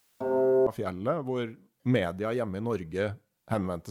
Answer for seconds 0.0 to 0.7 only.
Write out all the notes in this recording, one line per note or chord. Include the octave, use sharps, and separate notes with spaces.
C3